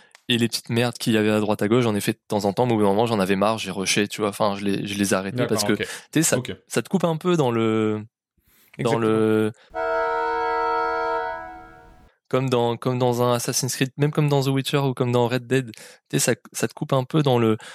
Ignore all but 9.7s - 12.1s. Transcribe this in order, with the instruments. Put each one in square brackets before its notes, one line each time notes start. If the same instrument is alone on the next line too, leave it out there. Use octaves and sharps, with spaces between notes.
[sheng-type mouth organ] E4 A#4 E5 F#5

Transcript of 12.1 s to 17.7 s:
comme dans comme dans un Assassin's Creed même comme dans The Witcher ou comme dans Red Dead tu sais ça, ça te coupe un peu dans le